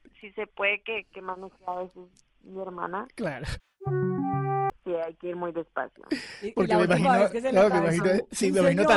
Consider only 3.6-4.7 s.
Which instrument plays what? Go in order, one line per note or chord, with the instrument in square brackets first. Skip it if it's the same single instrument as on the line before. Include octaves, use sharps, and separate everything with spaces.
[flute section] G4
[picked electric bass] C#3 [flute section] F#4
[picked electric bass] F#3
[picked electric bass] C#4 [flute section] G4
[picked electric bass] C#3